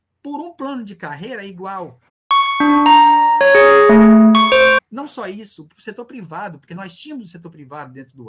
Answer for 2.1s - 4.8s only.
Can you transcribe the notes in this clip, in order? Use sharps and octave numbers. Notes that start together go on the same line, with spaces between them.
C#6
D4
A#5
C#5
G#4
A3
C#6
C5